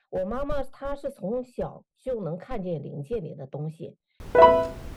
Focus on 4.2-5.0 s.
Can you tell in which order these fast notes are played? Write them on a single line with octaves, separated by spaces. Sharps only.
B4 E5 B5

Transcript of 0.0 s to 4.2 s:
我妈妈她是从小就能看见灵界里的东西，